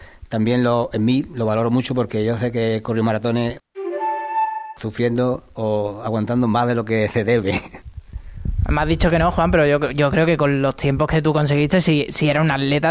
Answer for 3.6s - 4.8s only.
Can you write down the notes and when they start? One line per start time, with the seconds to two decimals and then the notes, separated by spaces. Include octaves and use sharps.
3.76 G4
3.84 F4
3.91 D5
3.99 A5